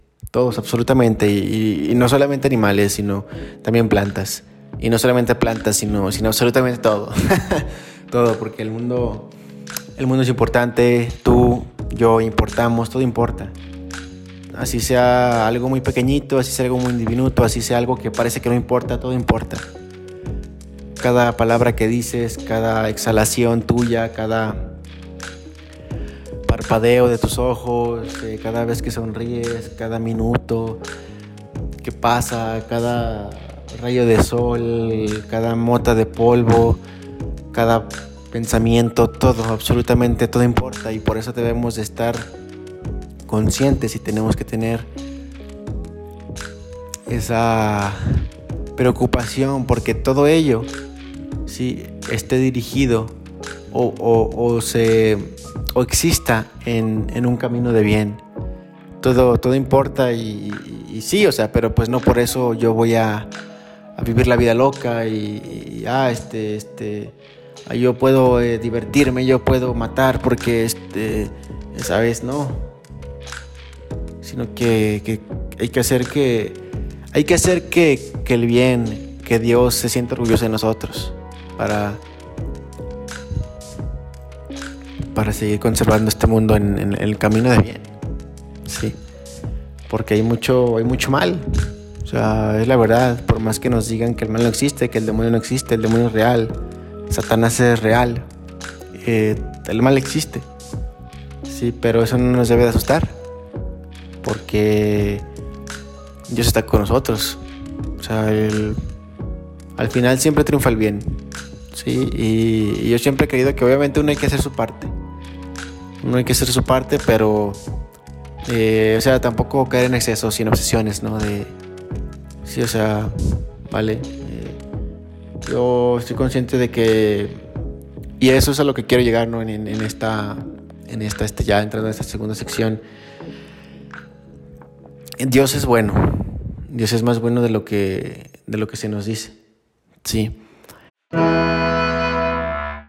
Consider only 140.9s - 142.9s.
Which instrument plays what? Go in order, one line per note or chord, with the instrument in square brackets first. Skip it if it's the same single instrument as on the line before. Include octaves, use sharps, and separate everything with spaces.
[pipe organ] D2 [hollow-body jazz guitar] E3 G#3 [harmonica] B3 [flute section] E5 B5 E6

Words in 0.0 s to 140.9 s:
Todos, absolutamente. Y, no solamente animales, sino también plantas. Y no solamente plantas, sino, sino absolutamente todo. todo, porque el mundo, el mundo es importante, tú, yo importamos, todo importa. Así sea algo muy pequeñito, así sea algo muy diminuto, así sea algo que parece que no importa, todo importa. Cada palabra que dices, cada exhalación tuya, cada parpadeo de tus ojos, eh, cada vez que sonríes, cada minuto que pasa, cada rayo de sol, cada mota de polvo, cada pensamiento, todo, absolutamente todo importa y por eso debemos de estar conscientes y tenemos que tener esa preocupación porque todo ello si esté dirigido o, o se o exista en, un camino de bien. Todo, todo importa y, sí, o sea, pero pues no por eso yo voy a, vivir la vida loca y, ah, este, este, ah, yo puedo eh, divertirme, yo puedo matar porque, este, sabes, no. Sino que, hay que hacer que hay que hacer que, el bien, que Dios se sienta orgulloso de nosotros para para seguir conservando este mundo en, el camino de bien. Sí. Porque hay mucho hay mucho mal. O sea, es la verdad, por más que nos digan que el mal no existe, que el demonio no existe, el demonio es real, Satanás es real, eh, el mal existe. Sí, pero eso no nos debe de asustar, porque Dios está con nosotros. O sea, al final siempre triunfa el bien. Sí, y, yo siempre he creído que obviamente uno hay que hacer su parte. Uno hay que hacer su parte, pero, eh, o sea, tampoco caer en excesos sin obsesiones, ¿no? Sí, o sea, vale. Eh, yo estoy consciente de que y eso es a lo que quiero llegar ¿no? en, esta, en esta este, ya entrando en esta segunda sección. Dios es bueno. Dios es más bueno de lo que, de lo que se nos dice. Sí.